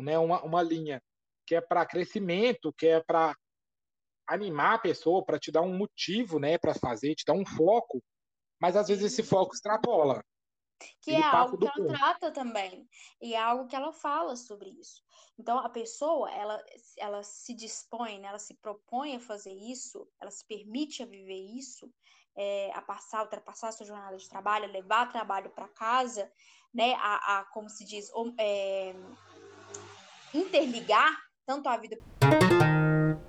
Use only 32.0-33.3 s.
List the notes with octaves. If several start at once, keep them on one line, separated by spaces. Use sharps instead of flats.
C#3
D#4
F#3
F3
D#3